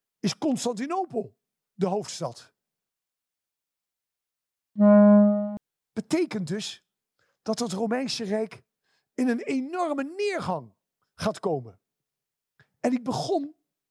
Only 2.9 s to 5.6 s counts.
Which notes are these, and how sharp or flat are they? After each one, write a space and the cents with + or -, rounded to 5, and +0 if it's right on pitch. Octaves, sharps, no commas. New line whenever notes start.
G#3 -10